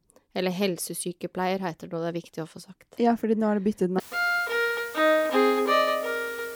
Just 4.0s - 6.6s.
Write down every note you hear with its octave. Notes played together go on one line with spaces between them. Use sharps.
F5
A#4
D#4
C4 G#4
D5 D#5
A#4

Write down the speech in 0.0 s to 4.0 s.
Eller helsesykepleier heter det nå, det er viktig å få sagt. Ja, fordi nå har det byttet navn.